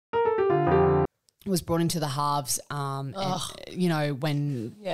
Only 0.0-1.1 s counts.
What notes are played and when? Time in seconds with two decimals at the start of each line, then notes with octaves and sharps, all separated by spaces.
0.13 A#4
0.25 A4
0.38 G4
0.49 D3 F4
0.67 F2 G4
0.83 D3